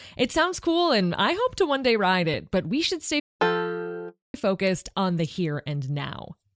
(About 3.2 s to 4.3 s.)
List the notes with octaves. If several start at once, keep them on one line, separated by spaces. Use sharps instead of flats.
F3 G4 A4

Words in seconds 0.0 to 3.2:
It sounds cool and I hope to one day ride it, but we should stay